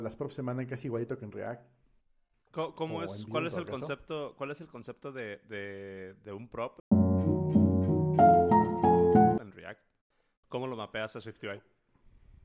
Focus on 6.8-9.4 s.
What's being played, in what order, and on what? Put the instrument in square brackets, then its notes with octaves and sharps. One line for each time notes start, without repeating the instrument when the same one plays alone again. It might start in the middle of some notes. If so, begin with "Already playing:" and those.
[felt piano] F#2
D#3 F#3
F#2
D#3 F#3
F2 F5
F3 A#5
F2 G#5
F3 F#5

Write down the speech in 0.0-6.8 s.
Las props se mandan casi igualito que en React. ¿Cómo es, ¿Cuál es el concepto, cuál es el concepto de, de, de un prop